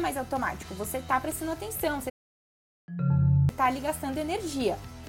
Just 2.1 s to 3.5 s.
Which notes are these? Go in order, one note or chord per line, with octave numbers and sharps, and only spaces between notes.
F3
C#3
F2